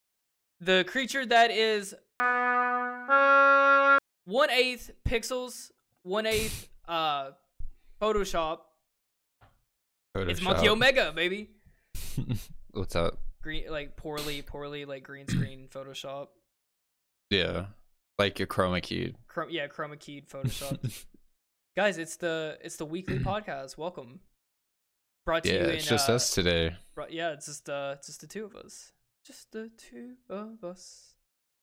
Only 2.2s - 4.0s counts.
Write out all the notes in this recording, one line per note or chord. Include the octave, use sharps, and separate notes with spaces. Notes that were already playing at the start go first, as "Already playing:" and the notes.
Already playing: B3
C#4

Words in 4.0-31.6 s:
one eighth pixels, one eighth uh, Photoshop. It's Monkey Photoshop. Omega, baby. What's up? Green, like poorly, poorly, like green screen Photoshop. Yeah, like your chroma keyed. Chrom- yeah, chroma keyed Photoshop. Guys, it's the it's the weekly podcast. Welcome. Brought to Yeah, you in it's just uh, us today. brought- yeah, it's just uh it's just the two of us. Just the two of us.